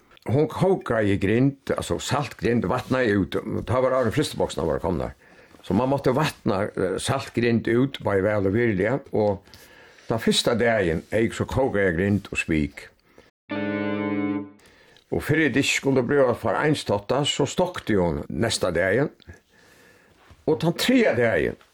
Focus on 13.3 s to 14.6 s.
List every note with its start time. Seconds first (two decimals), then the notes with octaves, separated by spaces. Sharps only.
13.51 G#2 D3 D4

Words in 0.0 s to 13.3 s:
hon koka i grind, alltså saltgrind, vattna ut. Det var av fristeboxen var kom där. Så man måtte vattna saltgrind ut var ju väl och vilja och den första dagen jag så koka i grind och spik.